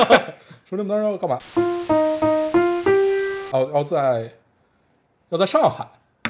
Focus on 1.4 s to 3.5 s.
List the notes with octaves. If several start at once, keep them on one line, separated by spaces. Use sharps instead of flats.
F4
D#4
D#4
F4
G4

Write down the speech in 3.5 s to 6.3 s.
哦，要在要在上海